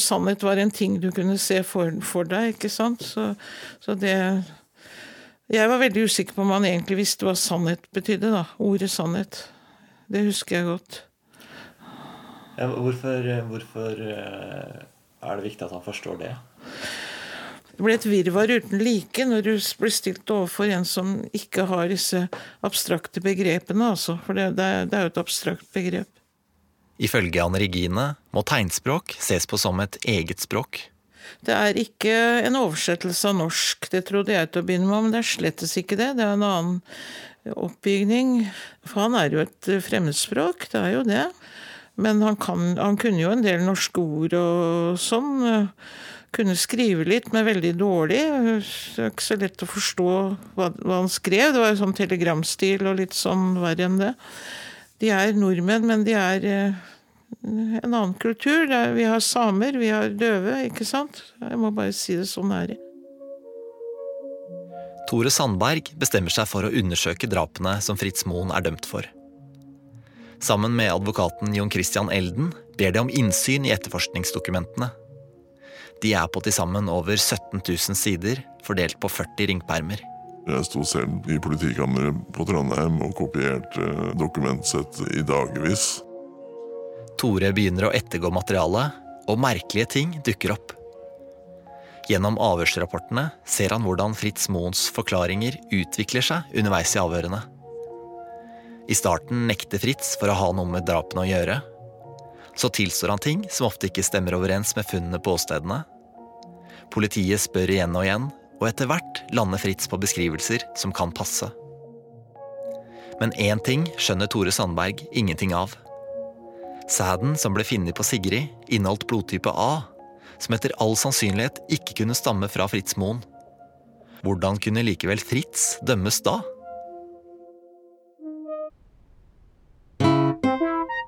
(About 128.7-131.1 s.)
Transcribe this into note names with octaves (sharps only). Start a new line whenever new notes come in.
C#3 E4
C4 C5
E4
A#5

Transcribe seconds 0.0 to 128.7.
sannhet var en ting du kunne se for, for deg. ikke sant? Så, så, det Jeg var veldig usikker på om han egentlig visste hva sannhet betydde. da, Ordet sannhet. Det husker jeg godt. Ja, hvorfor, hvorfor eh, er det viktig at han forstår det? Det blir et virvar uten like når du blir stilt overfor en som ikke har disse abstrakte begrepene. Altså. For det, det, det er jo et abstrakt begrep. Ifølge Anne Regine må tegnspråk ses på som et eget språk. Det er ikke en oversettelse av norsk, det trodde jeg til å begynne med, men det er slettes ikke det. Det er en annen oppbygning. For han er jo et fremmedspråk, det er jo det. Men han, kan, han kunne jo en del norske ord og sånn kunne skrive litt, men veldig dårlig. Det er ikke så lett å forstå hva, hva han skrev. Det var jo sånn telegramstil og litt sånn verre enn det. De er nordmenn, men de er eh, en annen kultur. Vi har samer, vi har døve, ikke sant? Jeg må bare si det sånn er det. Tore Sandberg bestemmer seg for å undersøke drapene som Fritz Moen er dømt for. Sammen med advokaten Jon Christian Elden ber de om innsyn i etterforskningsdokumentene. De er på til sammen over 17 000 sider, fordelt på 40 ringpermer. Jeg sto selv i politikammeret på Trondheim og kopierte dokumentsett i dagevis. Tore begynner å ettergå materialet, og merkelige ting dukker opp. Gjennom avhørsrapportene ser han hvordan Fritz Moens forklaringer utvikler seg underveis i avhørene. I starten nekter Fritz for å ha noe med drapene å gjøre. Så tilstår han ting som ofte ikke stemmer overens med funnene på åstedene. Politiet spør igjen og igjen, og etter hvert lander Fritz på beskrivelser som kan passe. Men én ting skjønner Tore Sandberg ingenting av. Sæden som ble funnet på Sigrid, inneholdt blodtype A, som etter all sannsynlighet ikke kunne stamme fra Fritz Moen. Hvordan kunne likevel Fritz dømmes da?